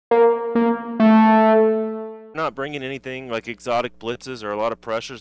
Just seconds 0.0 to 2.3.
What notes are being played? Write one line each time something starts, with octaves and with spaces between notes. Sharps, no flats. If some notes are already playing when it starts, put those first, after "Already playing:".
A#3
A#3
A3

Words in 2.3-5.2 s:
not bringing anything like exotic blitzes or a lot of pressures.